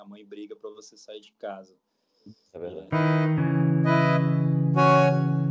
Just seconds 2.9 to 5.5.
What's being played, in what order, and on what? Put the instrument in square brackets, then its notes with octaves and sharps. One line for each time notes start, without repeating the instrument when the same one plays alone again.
[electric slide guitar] D#3 [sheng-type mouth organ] E4 B4 D#5
[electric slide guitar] C#3 E3
[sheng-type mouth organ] E4 B4 D#5
C#4 F#4 C#5 G#5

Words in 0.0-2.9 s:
A mãe briga para você sair de casa. É verdade.